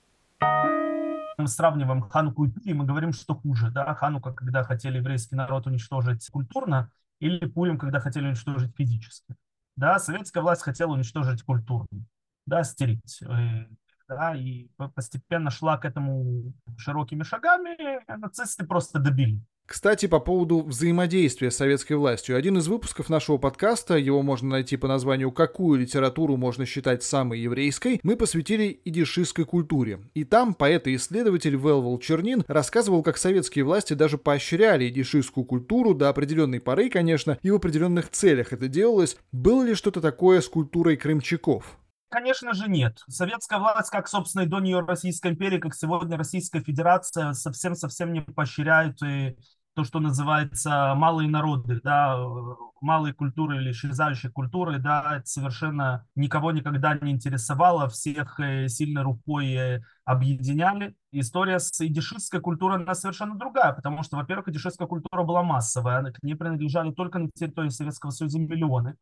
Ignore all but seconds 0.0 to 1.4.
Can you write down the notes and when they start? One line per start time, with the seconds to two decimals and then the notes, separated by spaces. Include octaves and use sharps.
0.42 D2 D#5 F#5 A#5
0.64 D4 E4